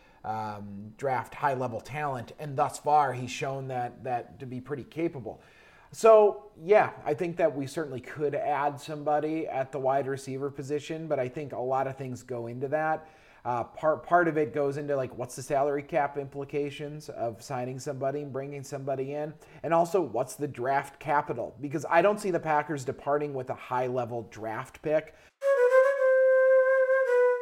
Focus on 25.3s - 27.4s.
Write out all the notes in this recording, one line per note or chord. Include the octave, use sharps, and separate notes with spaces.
C#5
B4
C5
C#5
C5
B4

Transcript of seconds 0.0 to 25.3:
um, draft high level talent. And thus far, he's shown that that to be pretty capable. So yeah, I think that we certainly could add somebody at the wide receiver position, but I think a lot of things go into that. Uh, part part of it goes into like what's the salary cap implications of signing somebody and bringing somebody in, and also what's the draft capital because I don't see the Packers departing with a high level draft pick